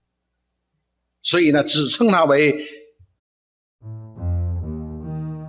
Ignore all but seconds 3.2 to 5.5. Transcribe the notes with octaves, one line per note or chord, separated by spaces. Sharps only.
A2
F2
D#2
D#3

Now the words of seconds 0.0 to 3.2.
所以呢，只称他为